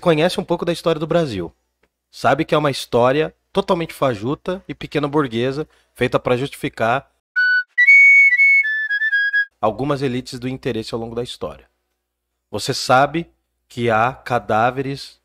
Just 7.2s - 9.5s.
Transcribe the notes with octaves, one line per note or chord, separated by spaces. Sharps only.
F#6
B6
C#7
B6
C#7
A6
G#6
A6
G#6
G#6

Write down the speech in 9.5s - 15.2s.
algumas elites do interesse ao longo da história. Você sabe que há cadáveres